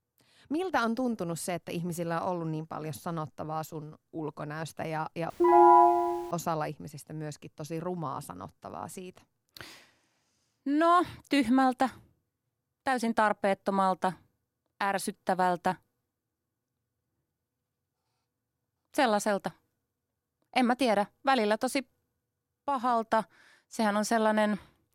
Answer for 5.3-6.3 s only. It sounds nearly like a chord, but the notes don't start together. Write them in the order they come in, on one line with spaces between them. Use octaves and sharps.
F4 B5 G#5 F5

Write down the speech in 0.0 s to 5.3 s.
Miltä on tuntunut se, että ihmisillä on ollut niin paljon sanottavaa sun ulkonäöstä ja, ja